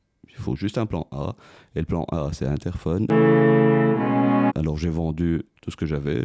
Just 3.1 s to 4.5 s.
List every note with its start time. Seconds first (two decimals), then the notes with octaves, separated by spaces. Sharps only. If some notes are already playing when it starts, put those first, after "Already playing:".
Already playing: C#3 E3 A3
3.96 B2 G#3 C#4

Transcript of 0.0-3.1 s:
Il faut juste un plan A. Et le plan A, c'est Interphone.